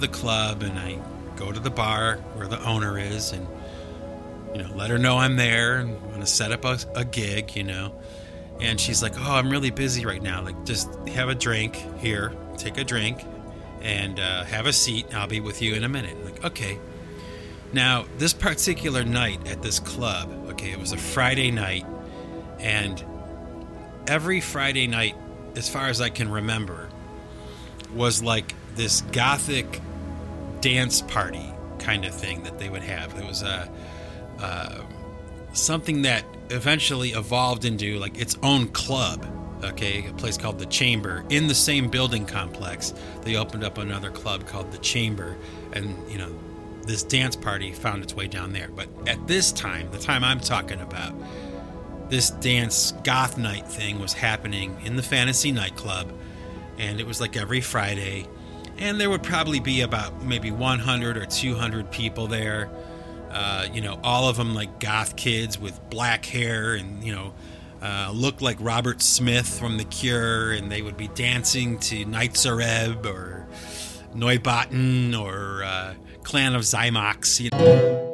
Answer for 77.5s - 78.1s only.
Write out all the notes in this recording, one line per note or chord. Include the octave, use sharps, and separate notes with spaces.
C#3
E3
C3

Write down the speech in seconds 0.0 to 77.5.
the club and I go to the bar where the owner is and, you know, let her know I'm there and want to set up a, a gig, you know. And she's like, Oh, I'm really busy right now. Like, just have a drink here, take a drink, and uh, have a seat. I'll be with you in a minute. I'm like, okay. Now, this particular night at this club, okay, it was a Friday night, and every Friday night as far as I can remember, was like this gothic dance party kind of thing that they would have. It was a uh, something that eventually evolved into like its own club. Okay, a place called the Chamber in the same building complex. They opened up another club called the Chamber, and you know this dance party found its way down there. But at this time, the time I'm talking about, this dance goth night thing was happening in the fantasy nightclub and it was like every friday and there would probably be about maybe 100 or 200 people there uh, you know all of them like goth kids with black hair and you know uh, looked like robert smith from the cure and they would be dancing to Nitzer Ebb or neubauten or uh, clan of Xymox you